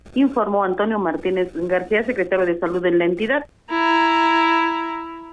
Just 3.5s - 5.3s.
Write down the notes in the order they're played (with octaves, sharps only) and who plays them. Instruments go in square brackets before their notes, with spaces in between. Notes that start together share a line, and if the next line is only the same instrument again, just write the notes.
[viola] E4 A#5